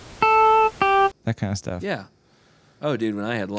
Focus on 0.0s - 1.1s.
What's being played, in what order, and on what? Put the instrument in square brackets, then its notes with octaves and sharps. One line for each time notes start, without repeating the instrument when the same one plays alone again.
[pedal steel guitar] A4
G4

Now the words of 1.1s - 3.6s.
That kind of stuff. yeah. Oh, dude, when I had long.